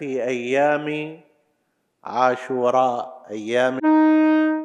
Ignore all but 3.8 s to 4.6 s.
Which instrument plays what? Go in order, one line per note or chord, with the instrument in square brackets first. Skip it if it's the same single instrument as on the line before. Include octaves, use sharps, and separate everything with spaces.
[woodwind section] D#4